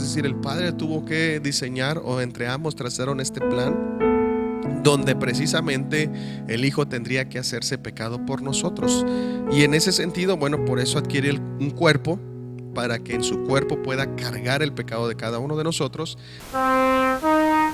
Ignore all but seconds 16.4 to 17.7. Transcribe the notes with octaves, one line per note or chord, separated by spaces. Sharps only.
C4
D#4